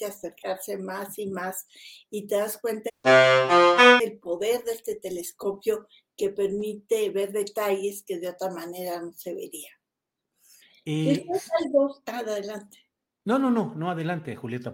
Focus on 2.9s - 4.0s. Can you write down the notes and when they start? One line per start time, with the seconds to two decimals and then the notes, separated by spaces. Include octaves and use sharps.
3.06 C3
3.49 F3
3.78 B3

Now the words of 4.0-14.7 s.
del poder de este telescopio que permite ver detalles que de otra manera no se vería. Después hay dos, adelante. No, no, no, no, adelante, Julieta,